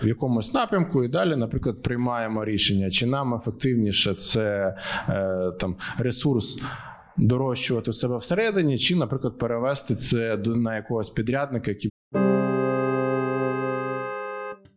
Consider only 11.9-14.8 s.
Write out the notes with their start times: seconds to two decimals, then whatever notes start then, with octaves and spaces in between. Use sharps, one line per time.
12.14 C3 G3 G#4 C5